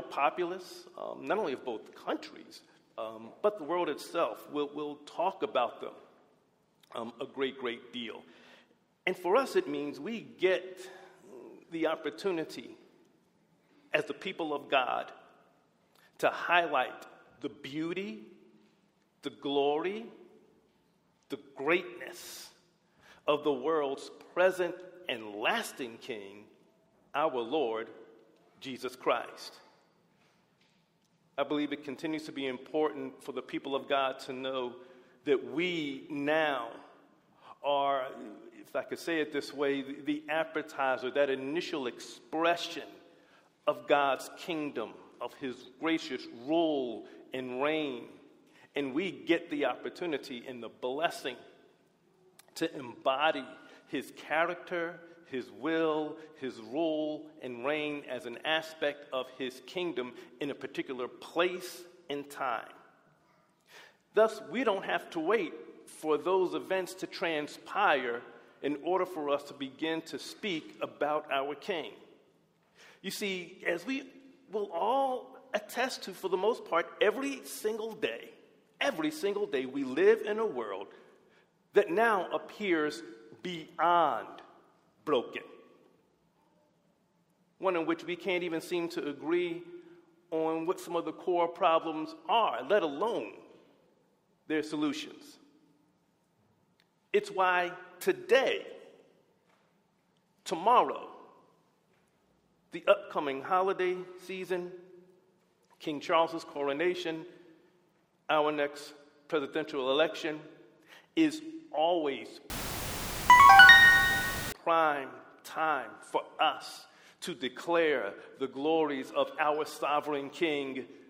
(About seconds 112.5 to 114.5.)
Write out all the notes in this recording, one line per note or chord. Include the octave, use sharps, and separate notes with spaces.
B5
C#6
G5
F#6
A#6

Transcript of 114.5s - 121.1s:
prime time for us to declare the glories of our sovereign King,